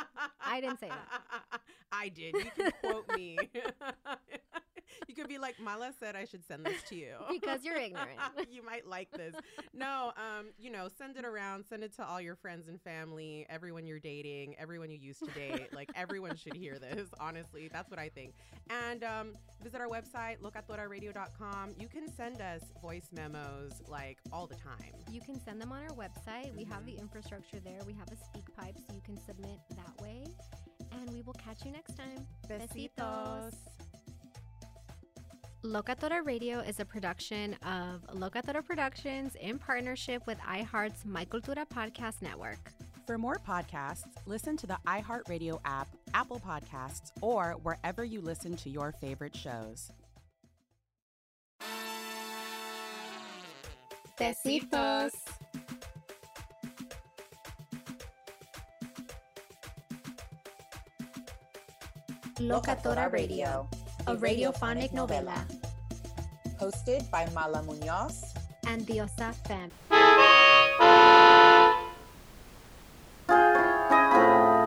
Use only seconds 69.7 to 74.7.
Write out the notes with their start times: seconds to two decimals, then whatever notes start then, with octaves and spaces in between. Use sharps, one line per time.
69.92 E4 G#4 A4
70.18 C#5 D#5
70.81 F4 A4 B4
73.29 F4 G#4 G5
73.55 E4 C#5
73.90 C#4 E4 D#5
74.11 A2 C4 F4 B5